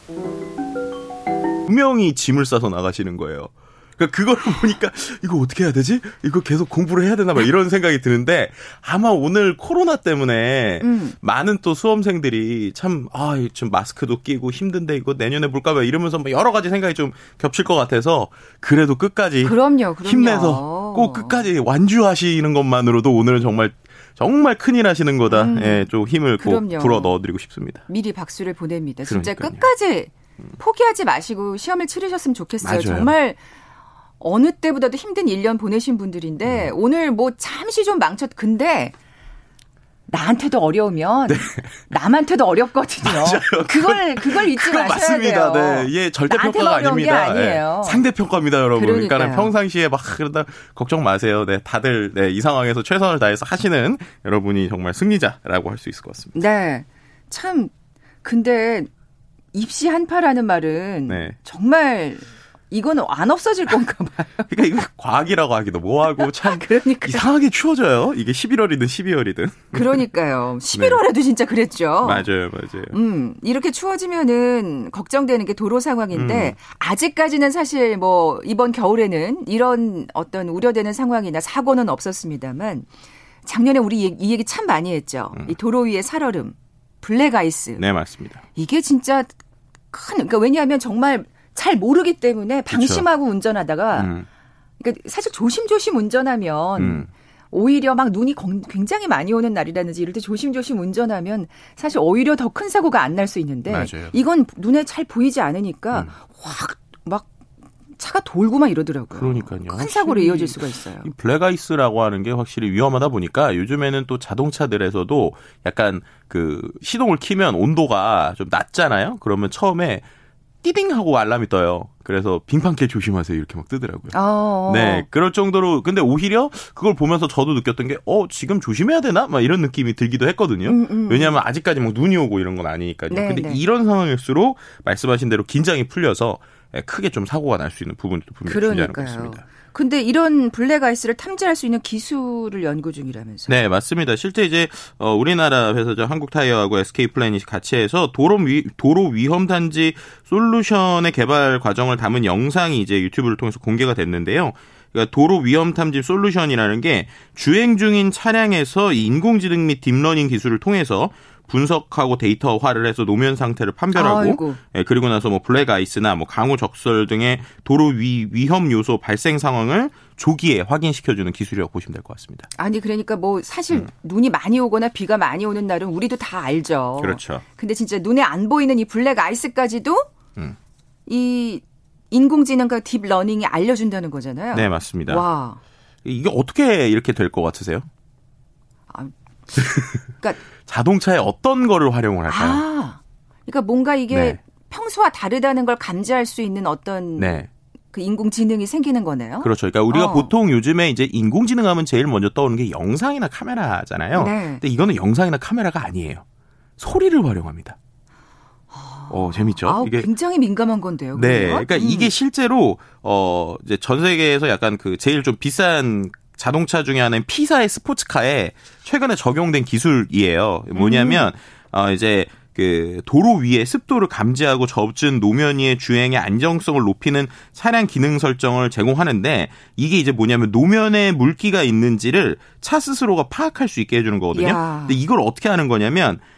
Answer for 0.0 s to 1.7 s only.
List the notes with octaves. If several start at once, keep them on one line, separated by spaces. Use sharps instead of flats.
E3
F#3
E3 G3 F#4
F#4
C#4
B4
C#6
F#5
E3 G3 F#5
E4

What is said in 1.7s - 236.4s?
명이 짐을 싸서 나가시는 거예요. 그러니까 그걸 보니까 이거 어떻게 해야 되지? 이거 계속 공부를 해야 되나 봐 이런 생각이 드는데 아마 오늘 코로나 때문에 음. 많은 또 수험생들이 참 아, 좀 마스크도 끼고 힘든데 이거 내년에 볼까 봐 이러면서 뭐 여러 가지 생각이 좀 겹칠 것 같아서 그래도 끝까지 그럼요, 그럼요. 힘내서 꼭 끝까지 완주하시는 것만으로도 오늘은 정말 정말 큰일 하시는 거다. 음. 예, 좀 힘을 꼭 불어 넣어드리고 싶습니다. 미리 박수를 보냅니다. 진짜 그러니까요. 끝까지 포기하지 마시고 시험을 치르셨으면 좋겠어요. 맞아요. 정말 어느 때보다도 힘든 1년 보내신 분들인데 음. 오늘 뭐 잠시 좀 망쳤 근데 나한테도 어려우면 네. 남한테도 어렵거든요. 맞아요. 그걸 그걸 잊지 마셔야 맞습니다. 돼요. 네. 예, 절대 평가가 아닙니다. 네. 상대 평가입니다, 여러분. 그러니까요. 그러니까 평상시에 막 그러다 걱정 마세요. 네, 다들 네, 이 상황에서 최선을 다해서 하시는 여러분이 정말 승리자라고 할수 있을 것 같습니다. 네. 참 근데 입시 한파라는 말은 네. 정말 이거는 안 없어질 건가 봐요. 그러니까 이거 과학이라고 하기도 뭐하고 참 그러니까. 이상하게 추워져요. 이게 11월이든 12월이든. 그러니까요. 11월에도 네. 진짜 그랬죠. 맞아요, 맞아요. 음, 이렇게 추워지면은 걱정되는 게 도로 상황인데 음. 아직까지는 사실 뭐 이번 겨울에는 이런 어떤 우려되는 상황이나 사고는 없었습니다만 작년에 우리 이 얘기 참 많이 했죠. 음. 이 도로 위에 살얼음, 블랙 아이스. 네, 맞습니다. 이게 진짜 큰 그러니까 왜냐하면 정말 잘 모르기 때문에 방심하고 그쵸. 운전하다가 음. 그러니까 사실 조심조심 운전하면 음. 오히려 막 눈이 굉장히 많이 오는 날이라든지 이럴 때 조심조심 운전하면 사실 오히려 더큰 사고가 안날수 있는데 맞아요. 이건 눈에 잘 보이지 않으니까 음. 확막 차가 돌고만 이러더라고요. 그러니까요. 큰 사고로 이어질 수가 있어요. 블랙아이스라고 하는 게 확실히 위험하다 보니까 요즘에는 또 자동차들에서도 약간 그 시동을 키면 온도가 좀 낮잖아요. 그러면 처음에 띠딩 하고 알람이 떠요. 그래서 빙판길 조심하세요 이렇게 막 뜨더라고요. 어. 네, 그럴 정도로 근데 오히려 그걸 보면서 저도 느꼈던 게어 지금 조심해야 되나 막 이런 느낌이 들기도 했거든요. 음, 음. 왜냐하면 아직까지 막 눈이 오고 이런 건 아니니까요. 네, 근데 네. 이런 상황일수록 말씀하신 대로 긴장이 풀려서 크게 좀 사고가 날수 있는 부분도 분명히 존재하는 것 같습니다. 근데 이런 블랙 아이스를 탐지할 수 있는 기술을 연구 중이라면서요? 네, 맞습니다. 실제 이제 어 우리나라 회사죠 한국 타이어하고 SK 플래닛이 같이 해서 도로 위 도로 위험 탐지 솔루션의 개발 과정을 담은 영상이 이제 유튜브를 통해서 공개가 됐는데요. 그러니까 도로 위험 탐지 솔루션이라는 게 주행 중인 차량에서 인공지능 및 딥러닝 기술을 통해서 분석하고 데이터화를 해서 노면 상태를 판별하고 예, 그리고 나서 뭐 블랙 아이스나 뭐 강우 적설 등의 도로 위 위험 요소 발생 상황을 조기에 확인시켜주는 기술이라고 보시면 될것 같습니다. 아니 그러니까 뭐 사실 음. 눈이 많이 오거나 비가 많이 오는 날은 우리도 다 알죠. 그렇죠. 근데 진짜 눈에 안 보이는 이 블랙 아이스까지도 음. 이 인공지능과 딥러닝이 알려준다는 거잖아요. 네 맞습니다. 와 이게 어떻게 이렇게 될것 같으세요? 아, 그러니까 자동차에 어떤 거를 활용을 할까요? 아, 그러니까 뭔가 이게 네. 평소와 다르다는 걸 감지할 수 있는 어떤 네. 그 인공지능이 생기는 거네요. 그렇죠. 그러니까 우리가 어. 보통 요즘에 이제 인공지능 하면 제일 먼저 떠오르는 게 영상이나 카메라잖아요. 네. 근데 이거는 영상이나 카메라가 아니에요. 소리를 활용합니다. 어, 재밌죠? 아 이게 굉장히 민감한 건데요. 네. 그러니까 음. 이게 실제로 어 이제 전 세계에서 약간 그 제일 좀 비싼 자동차 중에 하나인 피사의 스포츠카에 최근에 적용된 기술이에요. 뭐냐면 음. 어 이제 그 도로 위에 습도를 감지하고 젖은 노면 위의 주행의 안정성을 높이는 차량 기능 설정을 제공하는데 이게 이제 뭐냐면 노면에 물기가 있는지를 차 스스로가 파악할 수 있게 해주는 거거든요. 야. 근데 이걸 어떻게 하는 거냐면